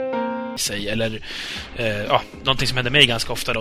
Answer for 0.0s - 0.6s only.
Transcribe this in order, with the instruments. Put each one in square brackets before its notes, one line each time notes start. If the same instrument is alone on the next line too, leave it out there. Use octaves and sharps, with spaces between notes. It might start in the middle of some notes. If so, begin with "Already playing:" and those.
Already playing: [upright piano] C4 C5
A#3 A#4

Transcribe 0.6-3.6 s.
sig. Eller, eh, ja, någonting som händer mig ganska ofta då.